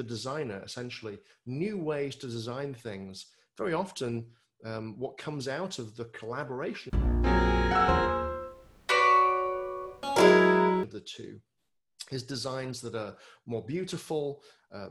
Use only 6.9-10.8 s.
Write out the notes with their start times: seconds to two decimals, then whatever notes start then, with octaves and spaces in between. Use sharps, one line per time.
6.93 A#1 F2
7.24 F#3 C4 G#4 A#4 G#5
7.71 F#5 E6
7.88 D#2 F4 C5
8.89 F#4 B4 C#5 D5
10.03 C#4
10.16 F#3 G#3 E4 A#4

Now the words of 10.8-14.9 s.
of the two is designs that are more beautiful, uh,